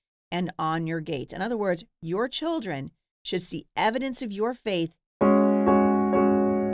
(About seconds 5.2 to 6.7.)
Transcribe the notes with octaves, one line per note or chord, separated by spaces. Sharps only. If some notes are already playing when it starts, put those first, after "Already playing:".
G#3 C#4 F#4 C#5
G#3 C#4 F#4 C#5
G#3 C#4 F#4 C#5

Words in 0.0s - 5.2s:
and on your gates. In other words, your children should see evidence of your faith